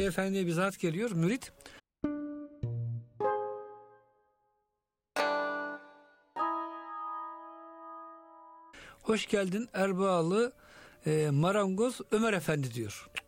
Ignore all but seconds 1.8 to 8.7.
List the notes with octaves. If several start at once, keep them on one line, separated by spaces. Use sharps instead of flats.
D4
A#2
G#4 C5
D3 E3 G3 D4
E4 D#5 G#5 A#5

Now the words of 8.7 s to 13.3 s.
hoş geldin Erbağlı e, marangoz Ömer Efendi diyor.